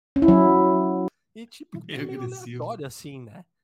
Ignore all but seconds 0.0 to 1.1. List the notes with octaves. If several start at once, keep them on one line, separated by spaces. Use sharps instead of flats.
C#4
E4
F#3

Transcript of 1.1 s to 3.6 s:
e tipo é Meio agressivo. aleatório, assim, né?